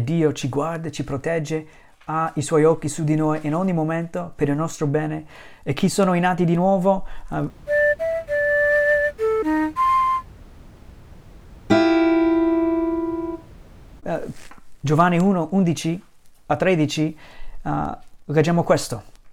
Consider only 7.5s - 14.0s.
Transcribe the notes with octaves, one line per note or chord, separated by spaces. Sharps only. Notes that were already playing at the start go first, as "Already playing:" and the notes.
D5
E5
D5
A4
D#4
C6
E4 F4 G4